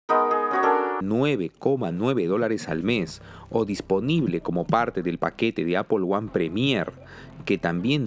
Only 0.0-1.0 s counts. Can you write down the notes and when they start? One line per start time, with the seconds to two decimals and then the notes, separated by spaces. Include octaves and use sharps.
0.09 G#3 B3 D#4 A#4
0.31 G#4
0.51 C#4 F#4 C#5
0.63 C#4 D4 A4 A#4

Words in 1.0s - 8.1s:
9,9 dólares al mes o disponible como parte del paquete de Apple One Premier, que también